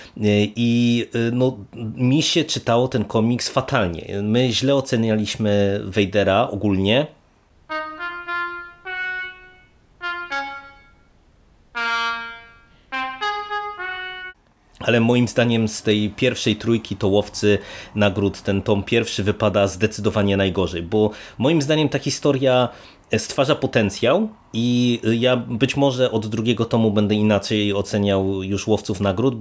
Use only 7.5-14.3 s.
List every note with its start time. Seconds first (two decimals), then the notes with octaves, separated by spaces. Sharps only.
7.70 D#4
7.99 F4
8.28 F4
8.86 F#4
10.02 F4
10.31 C#4
11.76 A#3
12.92 C4
13.21 G#4
13.50 G#4
13.79 F#4